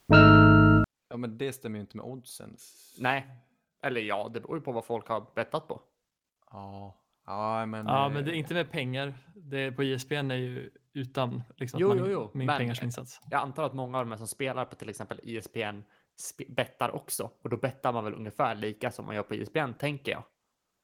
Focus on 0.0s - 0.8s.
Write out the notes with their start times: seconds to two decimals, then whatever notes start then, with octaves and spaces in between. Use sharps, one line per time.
0.10 G#1 A3 D#4 E6 F6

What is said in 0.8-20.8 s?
Ja, men det stämmer ju inte med oddsen. Nej, eller ja, det beror ju på vad folk har bettat på. Ja, ja men... Ja, eh, men det är inte med pengar. Det på ISBN är ju utan liksom, Jo, jo, jo, med men- pengar som insats. Jag antar att många av de som spelar på till exempel E ESPN sp- bettar också. Och då bettar man väl ungefär lika som man gör på E ESPN, tänker jag.